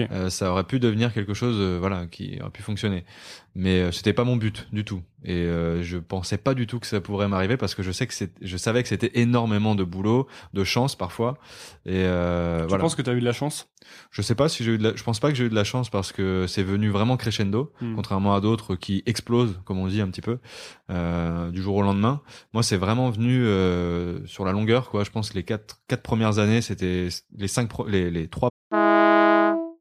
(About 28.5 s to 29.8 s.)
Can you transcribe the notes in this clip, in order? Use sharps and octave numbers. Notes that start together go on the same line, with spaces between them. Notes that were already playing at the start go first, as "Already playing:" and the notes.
G#3 E4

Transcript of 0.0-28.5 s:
euh, ça aurait pu devenir quelque chose, euh, voilà, qui aurait pu fonctionner. Mais euh, c'était pas mon but du tout, et euh, je pensais pas du tout que ça pourrait m'arriver parce que je sais que c'est, je savais que c'était énormément de boulot, de chance parfois, et euh, Tu voilà. penses que t'as eu de la chance? Je sais pas si j'ai eu de la... je pense pas que j'ai eu de la chance parce que c'est venu vraiment crescendo, Hmm. contrairement à d'autres qui explosent, comme on dit un petit peu, euh, du jour au lendemain. Moi, c'est vraiment venu euh, sur la longueur, quoi. Je pense que les quatre quatre premières années, c'était les cinq pro- les les trois